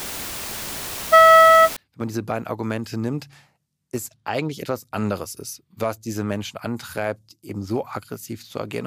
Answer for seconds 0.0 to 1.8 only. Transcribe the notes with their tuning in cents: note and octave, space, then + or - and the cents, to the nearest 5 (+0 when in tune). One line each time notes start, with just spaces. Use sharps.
E5 -25